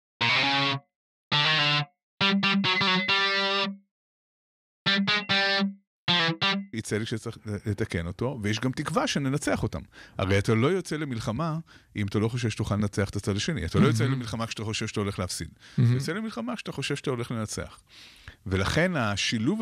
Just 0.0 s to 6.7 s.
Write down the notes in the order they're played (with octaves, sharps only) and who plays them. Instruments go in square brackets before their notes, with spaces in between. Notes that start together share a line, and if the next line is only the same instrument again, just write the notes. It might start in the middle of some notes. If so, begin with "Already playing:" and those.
[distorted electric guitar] A#2
B2
C3
C#3
D3
D#3
D3
G3
G3
F#3
G3
F#3
G3
G3
G#3
G3
F3
E3
G3